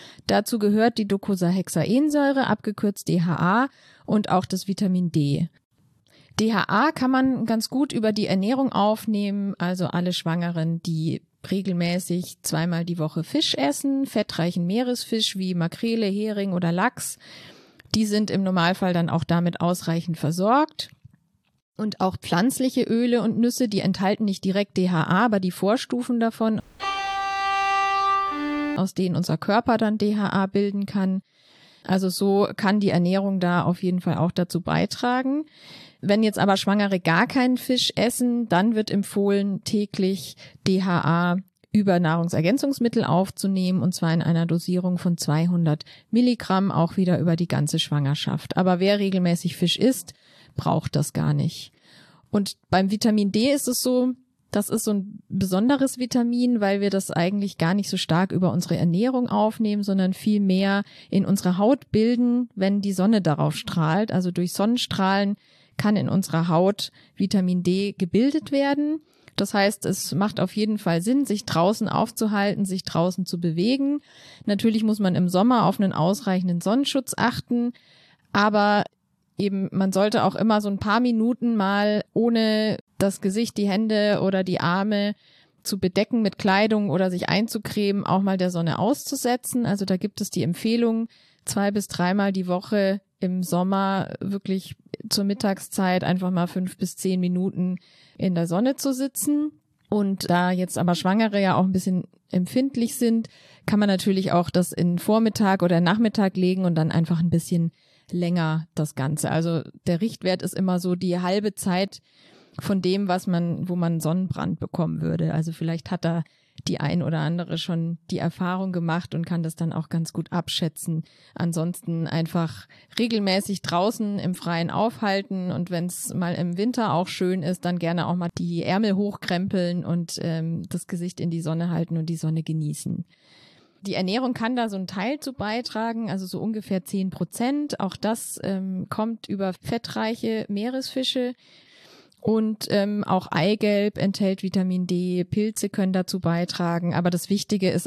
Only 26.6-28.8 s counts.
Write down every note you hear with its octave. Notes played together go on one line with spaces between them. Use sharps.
G4
D4